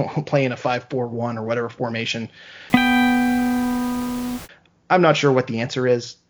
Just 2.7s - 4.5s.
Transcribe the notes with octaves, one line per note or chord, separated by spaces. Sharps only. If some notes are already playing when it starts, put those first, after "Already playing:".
B3 G5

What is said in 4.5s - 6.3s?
I'm not sure what the answer is.